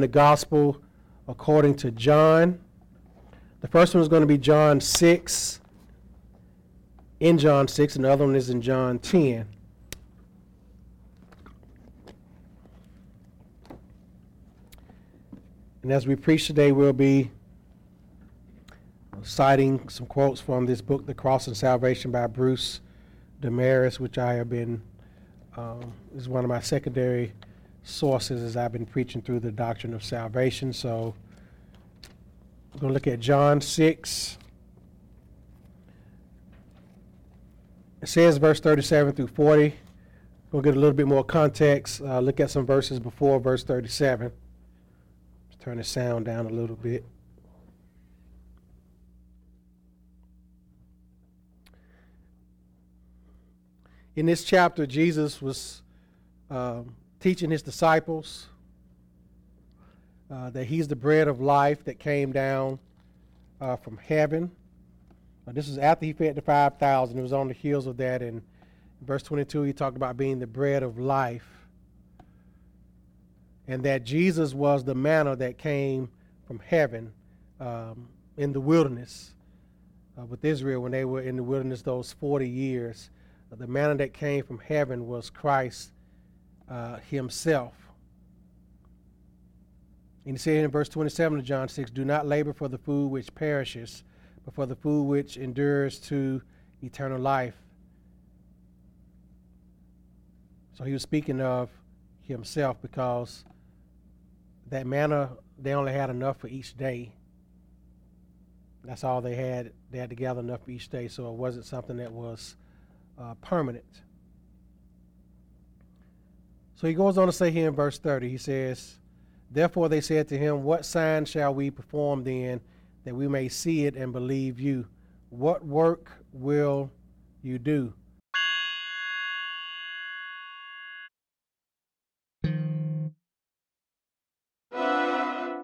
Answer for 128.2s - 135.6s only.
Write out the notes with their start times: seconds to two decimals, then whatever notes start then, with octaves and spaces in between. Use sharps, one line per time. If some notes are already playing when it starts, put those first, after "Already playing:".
128.34 C#6 F#6 G#6 C7 F7 F#7
132.44 D#3 F3
134.75 C4 D4 F4 B4 E5 F#5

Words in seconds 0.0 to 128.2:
the Gospel according to John. The first one is going to be John 6, in John 6, and the other one is in John 10. And as we preach today, we'll be citing some quotes from this book, The Cross and Salvation by Bruce Demarest, which I have been, um, is one of my secondary sources as I've been preaching through the doctrine of salvation. So we're going to look at John 6. It says verse 37 through 40. We'll get a little bit more context. Uh, look at some verses before verse 37 turn the sound down a little bit. In this chapter, Jesus was um, teaching his disciples uh, that he's the bread of life that came down uh, from heaven. Uh, this is after he fed the 5,000. It was on the heels of that. And verse 22, he talked about being the bread of life and that Jesus was the manna that came from heaven um, in the wilderness uh, with Israel when they were in the wilderness those 40 years. The manna that came from heaven was Christ uh, Himself. And he said in verse 27 of John 6 Do not labor for the food which perishes, but for the food which endures to eternal life. So he was speaking of himself because that manna they only had enough for each day. That's all they had. They had to gather enough for each day, so it wasn't something that was uh, permanent. So he goes on to say here in verse 30, he says, Therefore they said to him, What sign shall we perform then that we may see it and believe you? What work will you do?